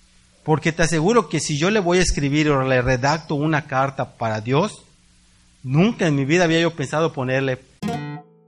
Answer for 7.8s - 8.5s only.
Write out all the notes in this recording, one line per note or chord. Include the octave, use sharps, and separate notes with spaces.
G#3
A#3
D3